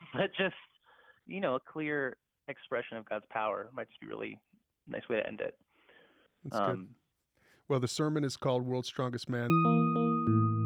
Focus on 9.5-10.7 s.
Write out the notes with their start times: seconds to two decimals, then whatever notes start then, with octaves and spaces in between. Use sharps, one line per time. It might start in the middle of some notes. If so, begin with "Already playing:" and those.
Already playing: E3 D#6
9.65 A#3
9.96 A#3
10.27 A2